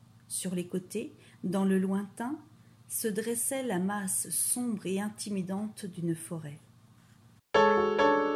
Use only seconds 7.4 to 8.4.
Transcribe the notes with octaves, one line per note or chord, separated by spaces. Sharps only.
G#3 A4 C#5
F#4
D4 A4 C#5